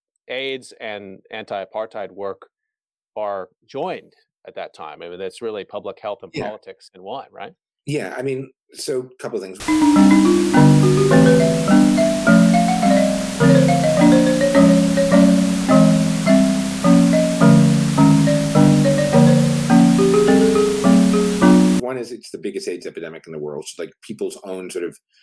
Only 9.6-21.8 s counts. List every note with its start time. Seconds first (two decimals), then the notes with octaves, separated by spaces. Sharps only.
9.68 D#4
9.82 D4
9.96 G3 C4 D4
10.11 D#4
10.25 F4
10.54 D3 G3 B3 D4
10.83 F#4
10.97 G4
11.11 E3 A3 C4 B4
11.26 B4
11.40 E5
11.68 G3 B3 D4
11.98 E5
12.26 F3 A3 C#4
12.54 F5
12.68 F#5
12.82 G3 C4 F5
12.90 D5
12.97 D#5
13.40 D3 F3 A3 C4 A#4
13.49 C#5
13.55 C5
13.68 F5
13.84 D#5
13.97 F3 A#3 D4 D5
14.12 C5
14.26 C5
14.41 C#5
14.55 F3 G#3 C#4 C#5
14.69 C#5
14.97 C#5
15.12 F#3 A3 C#4 D5
15.69 E3 G#3 C4 D#5
16.26 G3 C4 E5
16.84 F3 A#3 C#4
17.13 D#5
17.40 D3 F3 A3 C#4
17.98 D#3 G#3 C#4
18.27 D5
18.55 D3 G3 B3 D4
18.85 C#5
18.98 D5
19.13 D3 F3 A#3 C#5
19.27 C5
19.70 F3 A#3 C#4
19.99 G4
20.14 G#4
20.27 G3 C4 A4
20.41 A4
20.55 G#4
20.84 F#3 A3 C4
21.14 G#4
21.41 F#3 B3 D4 F4